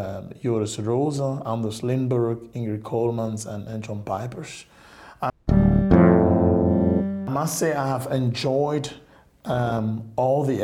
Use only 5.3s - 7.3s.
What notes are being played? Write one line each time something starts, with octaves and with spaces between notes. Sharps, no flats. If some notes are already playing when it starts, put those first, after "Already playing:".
D1 G3
F2 A2 F3
F#2
G3